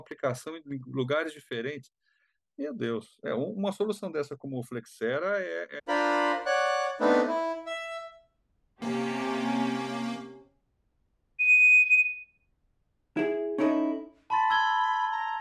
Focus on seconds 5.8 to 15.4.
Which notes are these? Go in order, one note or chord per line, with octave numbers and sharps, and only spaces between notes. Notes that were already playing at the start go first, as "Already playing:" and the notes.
D4 F4 A#4 C5 B5
C#5 D5 F#5 F#6
A3 B3 C4 D4 D#4 B4
E4
E5
C3 A#3 C#4 G4
D#7
E4 G#4
C#4 D#4 E4 A4 A#4 D#5
A5 B5 C6 A6
E6 G#6 G7
A#5